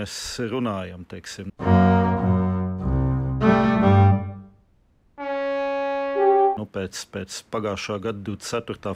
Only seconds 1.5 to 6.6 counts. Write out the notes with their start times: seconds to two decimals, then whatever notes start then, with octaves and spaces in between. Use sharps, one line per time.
1.60 F#2 A#3
2.18 F#2
2.80 C2
3.41 G3 A3
3.80 G2 G3
5.19 C#4
6.16 G4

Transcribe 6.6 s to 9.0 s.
nu, pēc, pēc pagājušā gada 24.